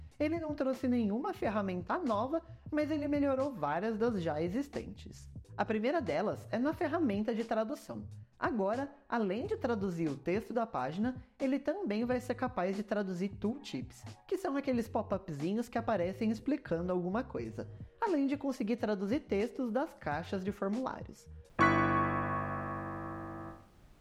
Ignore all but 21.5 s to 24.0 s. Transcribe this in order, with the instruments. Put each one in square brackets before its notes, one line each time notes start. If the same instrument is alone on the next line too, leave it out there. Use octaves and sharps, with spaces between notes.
[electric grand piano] G1 E4 C#6 F#6 B6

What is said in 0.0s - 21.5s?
Ele não trouxe nenhuma ferramenta nova, mas ele melhorou várias das já existentes. A primeira delas é na ferramenta de tradução. Agora, além de traduzir o texto da página, ele também vai ser capaz de traduzir tooltips, que são aqueles pop-upzinhos que aparecem explicando alguma coisa, além de conseguir traduzir textos das caixas de formulários.